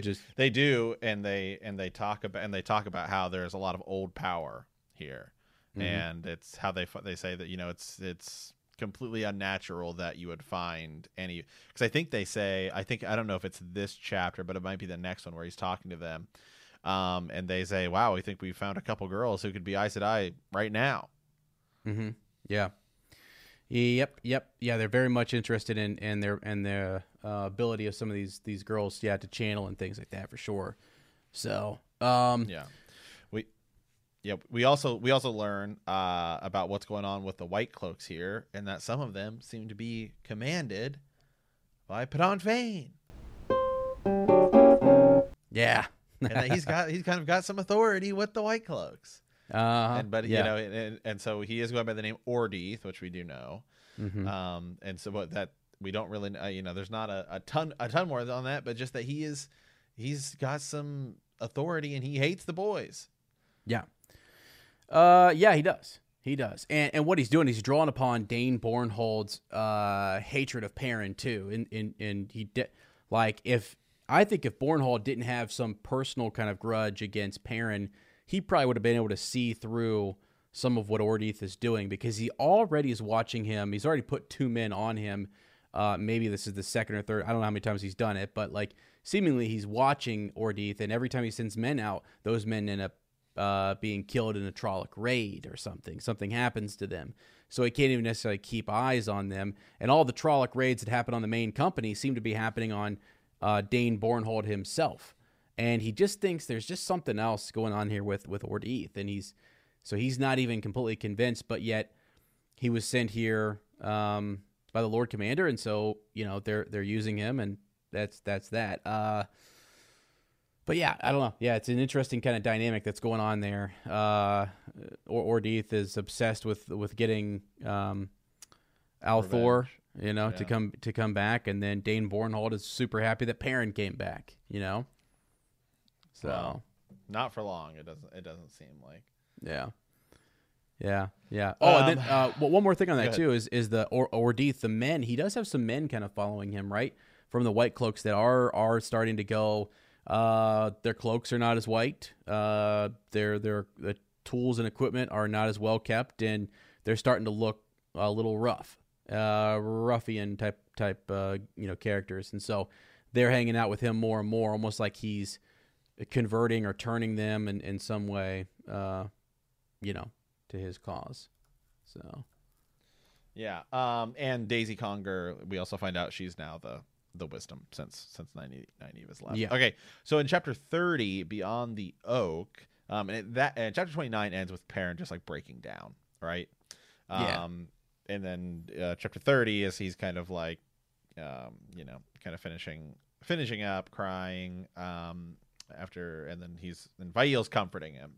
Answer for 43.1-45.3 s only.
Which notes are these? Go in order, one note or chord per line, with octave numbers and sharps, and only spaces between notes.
C5
G3
D3 F#3 D4 G4
A#3 C#4 E4 F#4 G4
C3 D#3 F3 C#4